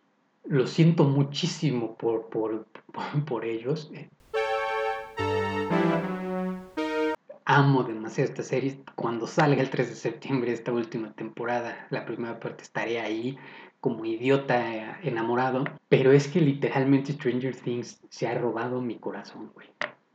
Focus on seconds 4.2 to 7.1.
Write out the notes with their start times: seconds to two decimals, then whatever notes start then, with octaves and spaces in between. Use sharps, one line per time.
4.33 A4 C#5 G5
5.17 G2 A4 A#5
5.69 E3 F3 G3 D4 E4
6.03 F#3
6.77 D#4 A#4